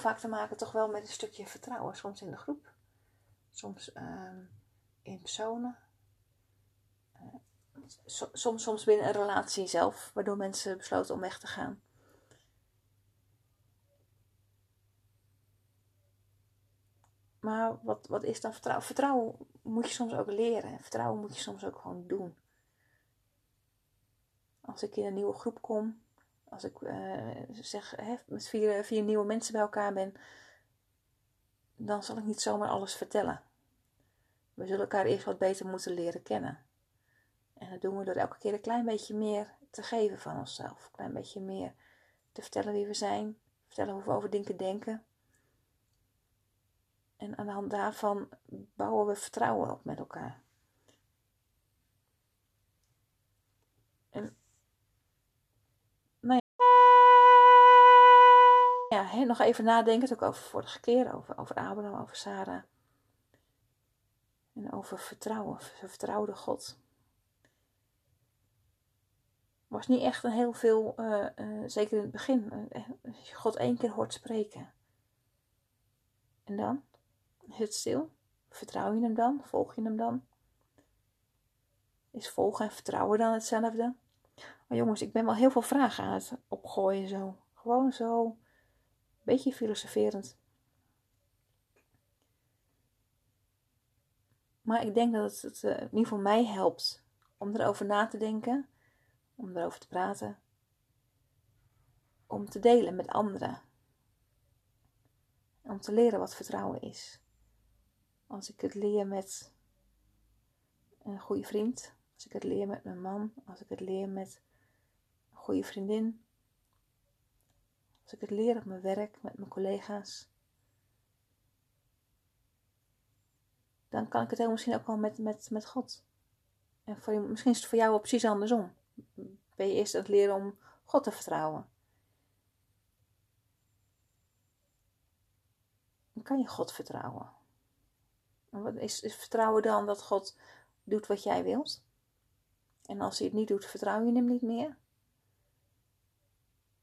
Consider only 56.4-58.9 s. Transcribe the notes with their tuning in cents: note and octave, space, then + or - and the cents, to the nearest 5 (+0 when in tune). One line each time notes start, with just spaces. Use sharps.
B4 +0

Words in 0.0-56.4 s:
vaak te maken toch wel met een stukje vertrouwen. Soms in de groep, soms uh, in personen. Uh, soms, soms binnen een relatie zelf, waardoor mensen besloten om weg te gaan. Maar wat, wat is dan vertrouwen? Vertrouwen moet je soms ook leren. Vertrouwen moet je soms ook gewoon doen. Als ik in een nieuwe groep kom, als ik uh, zeg hè, met vier, vier nieuwe mensen bij elkaar ben, dan zal ik niet zomaar alles vertellen. We zullen elkaar eerst wat beter moeten leren kennen. En dat doen we door elke keer een klein beetje meer te geven van onszelf. Een klein beetje meer te vertellen wie we zijn, vertellen hoe we over dingen denken. En aan de hand daarvan bouwen we vertrouwen op met elkaar. En nou